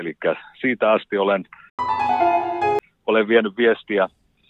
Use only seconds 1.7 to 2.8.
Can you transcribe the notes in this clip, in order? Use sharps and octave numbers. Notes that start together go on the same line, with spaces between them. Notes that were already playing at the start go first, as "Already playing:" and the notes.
B5
A5
G#5
F#5
F4 F5
G#4 G#5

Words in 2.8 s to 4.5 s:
olen vienyt viestiä